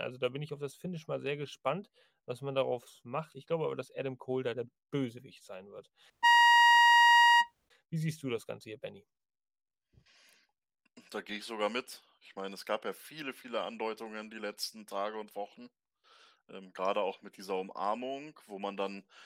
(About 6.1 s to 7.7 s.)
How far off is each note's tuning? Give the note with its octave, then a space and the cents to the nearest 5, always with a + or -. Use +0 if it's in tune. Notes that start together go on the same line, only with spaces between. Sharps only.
A#5 +30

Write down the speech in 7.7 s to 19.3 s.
Wie siehst du das Ganze hier, Benny? Da gehe ich sogar mit. Ich meine, es gab ja viele, viele Andeutungen die letzten Tage und Wochen. Ähm, gerade auch mit dieser Umarmung, wo man dann